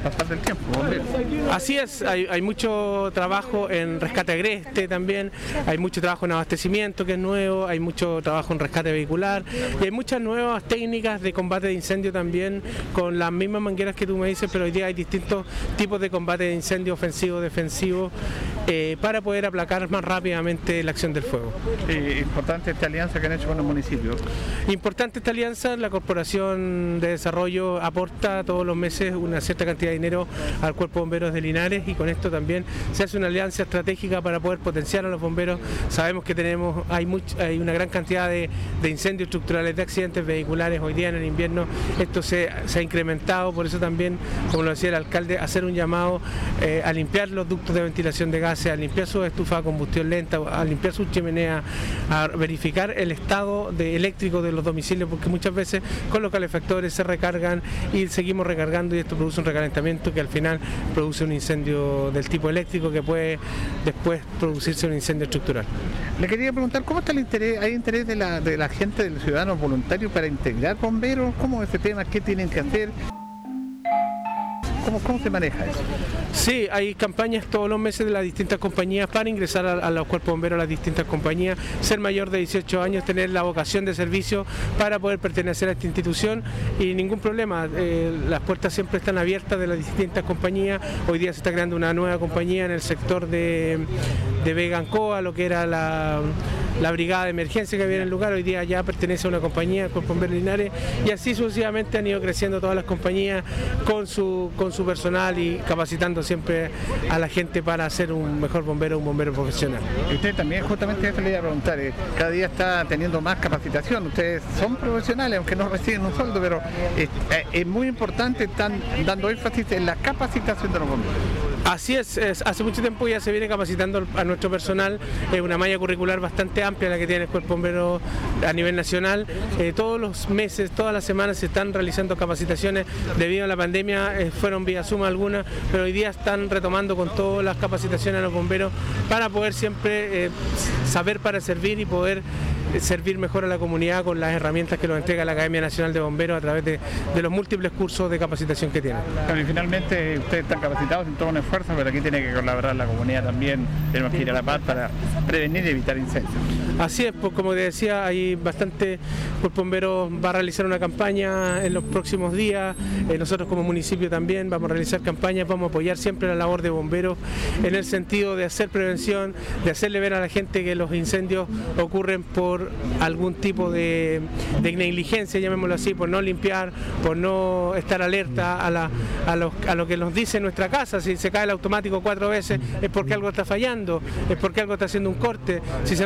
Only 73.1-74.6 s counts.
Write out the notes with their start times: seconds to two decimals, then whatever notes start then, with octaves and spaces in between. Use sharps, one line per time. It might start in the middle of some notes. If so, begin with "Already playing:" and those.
Already playing: G#3 A5
73.45 C4
73.85 F5
73.91 G#3 G#5
74.25 A5
74.37 G#3 G#5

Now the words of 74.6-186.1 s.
¿Cómo, cómo se maneja eso? Sí, hay campañas todos los meses de las distintas compañías para ingresar a, a los cuerpos bomberos las distintas compañías, ser mayor de 18 años, tener la vocación de servicio para poder pertenecer a esta institución y ningún problema. Eh, las puertas siempre están abiertas de las distintas compañías. Hoy día se está creando una nueva compañía en el sector de, de Vegancoa, lo que era la la brigada de emergencia que había en el lugar, hoy día ya pertenece a una compañía, Cuerpo Bomberos Linares, y así sucesivamente han ido creciendo todas las compañías con su, con su personal y capacitando siempre a la gente para ser un mejor bombero, un bombero profesional. Y usted también, justamente eso le iba a preguntar, eh, cada día está teniendo más capacitación, ustedes son profesionales, aunque no reciben un sueldo, pero es, eh, es muy importante, están dando énfasis en la capacitación de los bomberos. Así es, hace mucho tiempo ya se viene capacitando a nuestro personal, es una malla curricular bastante amplia la que tiene el Cuerpo Bombero a nivel nacional. Eh, todos los meses, todas las semanas se están realizando capacitaciones debido a la pandemia, eh, fueron vía suma algunas, pero hoy día están retomando con todas las capacitaciones a los bomberos para poder siempre eh, saber para servir y poder servir mejor a la comunidad con las herramientas que nos entrega la Academia Nacional de Bomberos a través de, los múltiples cursos de capacitación que. Claro, y finalmente ustedes están capacitados en todo un esfuerzo, pero aquí tiene que colaborar la comunidad también, tenemos que ir a la paz para prevenir y evitar incendios. Así es, pues como te decía, hay bastante, Cuerpo Bombero va a realizar una campaña en los próximos días, eh, nosotros como municipio también vamos a realizar campañas, vamos a apoyar siempre la labor de bomberos en el sentido de hacer prevención, de hacerle ver a la gente que los incendios ocurren por algún tipo de, negligencia, llamémoslo así, por no limpiar, por no estar alerta a, la, a, lo, a lo que nos dice nuestra casa, si se cae el automático cuatro veces es porque algo está fallando, es porque algo está haciendo un corte, si se